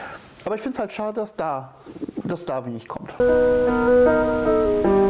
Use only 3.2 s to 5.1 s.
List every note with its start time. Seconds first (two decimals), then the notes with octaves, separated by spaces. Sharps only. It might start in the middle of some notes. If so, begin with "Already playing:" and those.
Already playing: B3 B4
3.28 D#4
3.67 B3 A#4
3.87 B4
4.06 D#4 A#4
4.26 A#4
4.45 D#4 A4
4.65 G#4
4.84 G3 G4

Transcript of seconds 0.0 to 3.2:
Aber ich finde es halt schade, dass da, dass da wenig kommt.